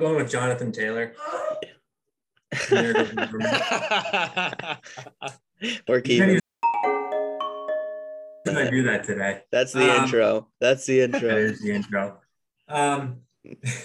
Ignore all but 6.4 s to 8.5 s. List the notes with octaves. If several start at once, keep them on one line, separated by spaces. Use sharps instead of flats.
A#5
G#5
C#4 G#4 C#5 F#5
D#5
C#6
D#5